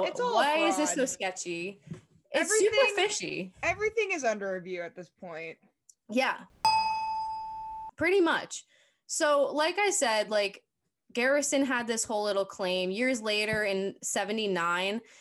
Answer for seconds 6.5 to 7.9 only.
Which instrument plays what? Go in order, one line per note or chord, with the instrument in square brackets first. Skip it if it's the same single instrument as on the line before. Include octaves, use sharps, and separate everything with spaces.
[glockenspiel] A5